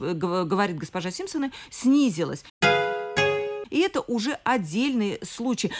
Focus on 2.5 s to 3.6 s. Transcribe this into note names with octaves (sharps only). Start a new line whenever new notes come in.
G#4 B4 F5
G#4 C#5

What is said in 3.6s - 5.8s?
И это уже отдельный случай.